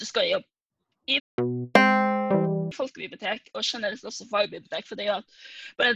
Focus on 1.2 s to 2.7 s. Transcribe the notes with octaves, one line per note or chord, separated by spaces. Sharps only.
B2
G#3 C4
E3 G3